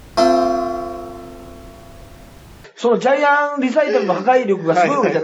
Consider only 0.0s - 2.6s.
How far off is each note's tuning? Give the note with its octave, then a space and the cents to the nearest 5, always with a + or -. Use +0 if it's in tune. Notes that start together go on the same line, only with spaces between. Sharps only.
A3 +35 C4 -10 F4 +0